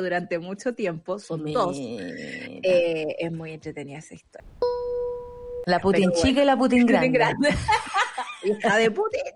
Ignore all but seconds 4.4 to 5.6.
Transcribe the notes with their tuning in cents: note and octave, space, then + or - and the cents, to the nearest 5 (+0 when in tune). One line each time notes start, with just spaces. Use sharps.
B4 -20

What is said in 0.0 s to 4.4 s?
durante mucho tiempo. Son dos. Eh, es muy entretenida esa historia.